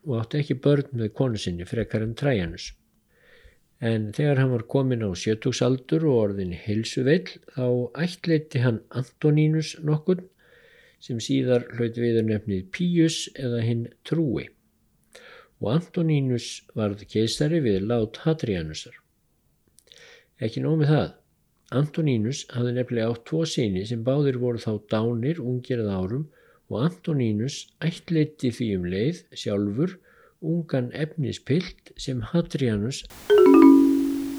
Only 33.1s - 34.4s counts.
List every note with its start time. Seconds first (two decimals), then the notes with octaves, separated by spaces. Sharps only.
33.30 G#4
33.38 F#4
33.46 C#4
33.54 E4
33.62 C#4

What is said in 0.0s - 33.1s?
og átti ekki börn með konu sinni frekar en Trajanus. En þegar hann var komin á sjötugsaldur og orðin hilsuveill þá ættleiti hann Antonínus nokkur sem síðar hlaut viður nefnið Píus eða hinn Trúi. Og Antonínus varð keisari við lát Hadrianusar. Ekki nómið það. Antonínus hafði nefnilega átt tvo síni sem báðir voru þá dánir ungirð árum og Antonínus ættleiti því um leið sjálfur ungan efnispilt sem Hadrianus